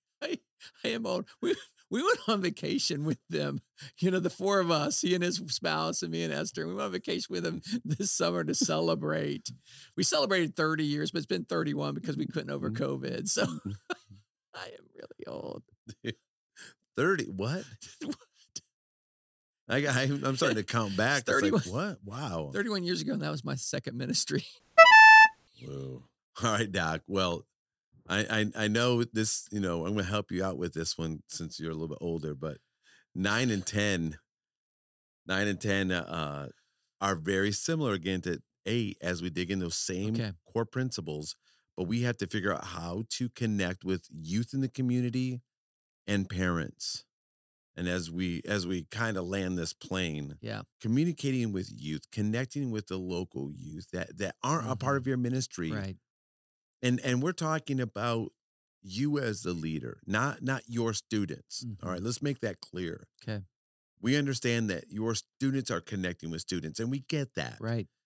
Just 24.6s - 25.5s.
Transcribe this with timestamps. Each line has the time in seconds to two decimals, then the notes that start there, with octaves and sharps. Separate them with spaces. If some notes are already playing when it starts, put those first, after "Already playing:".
24.78 E5
24.85 B5
24.92 A5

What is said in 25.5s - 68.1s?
Whoa. All right, Doc. Well, I, I I know this, you know, I'm gonna help you out with this one since you're a little bit older, but nine and ten, nine and ten uh are very similar again to eight as we dig in those same Okay. core principles, but we have to figure out how to connect with youth in the community and parents. And as we as we kind of land this plane, Yeah. communicating with youth, connecting with the local youth that that aren't a part of your ministry, Right. And and we're talking about you as the leader, not not your students. Mhm. All right, let's make that clear. Okay. We understand that your students are connecting with students, and we get that, Right.